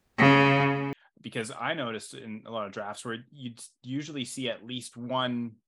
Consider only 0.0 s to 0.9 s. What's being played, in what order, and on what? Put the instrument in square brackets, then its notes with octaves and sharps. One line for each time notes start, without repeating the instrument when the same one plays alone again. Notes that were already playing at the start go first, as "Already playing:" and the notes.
[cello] C#3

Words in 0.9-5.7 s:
because I noticed in a lot of drafts where you'd usually see at least one